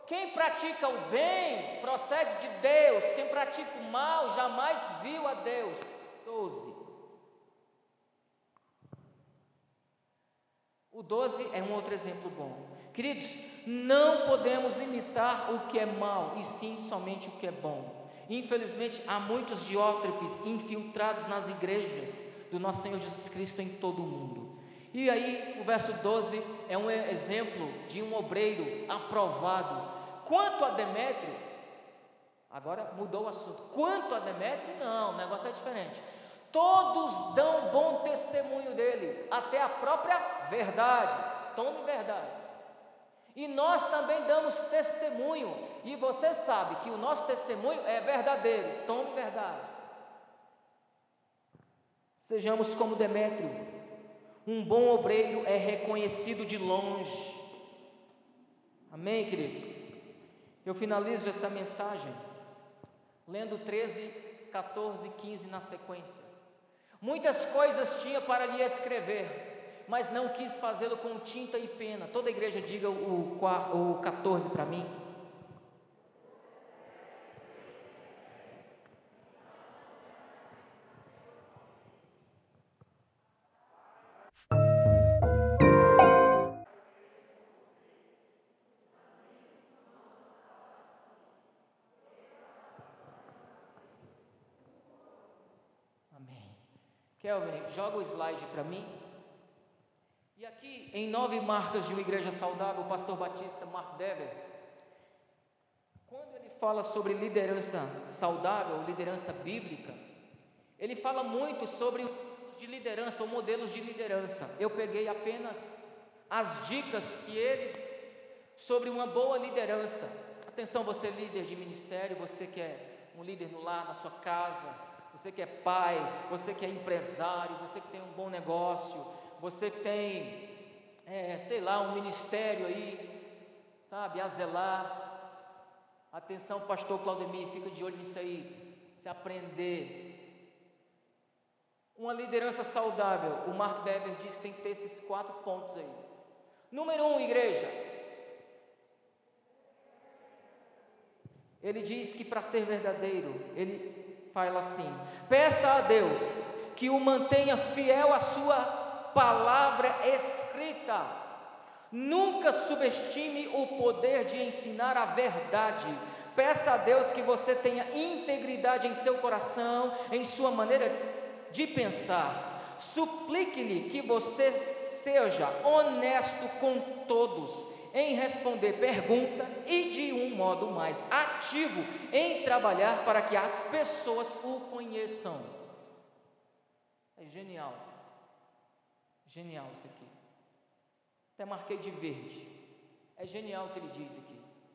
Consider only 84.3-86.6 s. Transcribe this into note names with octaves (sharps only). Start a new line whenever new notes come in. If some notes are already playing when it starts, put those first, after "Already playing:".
A2 D3 D#5 E6
D#2 G#2
D#2 A2 B4 F5
D2 G2 F3 A#4 C5 A#6 D7
A1 G3 F5 F#5 D#7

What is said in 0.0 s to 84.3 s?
Quem pratica o bem procede de Deus, quem pratica o mal jamais viu a Deus. 12. O 12 é um outro exemplo bom. Queridos, não podemos imitar o que é mal, e sim somente o que é bom. Infelizmente, há muitos diótrefes infiltrados nas igrejas do nosso Senhor Jesus Cristo em todo o mundo. E aí, o verso 12 é um exemplo de um obreiro aprovado. Quanto a Demétrio, agora mudou o assunto. Quanto a Demétrio, não, o negócio é diferente. Todos dão bom testemunho dele, até a própria verdade. Tome verdade. E nós também damos testemunho, e você sabe que o nosso testemunho é verdadeiro. Tome verdade. Sejamos como Demétrio. Um bom obreiro é reconhecido de longe. Amém, queridos? Eu finalizo essa mensagem lendo 13, 14 e 15 na sequência. Muitas coisas tinha para lhe escrever, mas não quis fazê-lo com tinta e pena. Toda a igreja diga o, o 14 para mim.